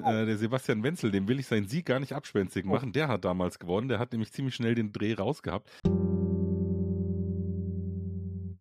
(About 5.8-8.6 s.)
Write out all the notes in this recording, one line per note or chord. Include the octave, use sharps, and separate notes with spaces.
F#2 F3 G3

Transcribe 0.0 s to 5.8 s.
Nee. Äh, der Sebastian Wenzel, dem will ich seinen Sieg gar nicht abspenstig oh. machen. Der hat damals gewonnen. Der hat nämlich ziemlich schnell den Dreh rausgehabt.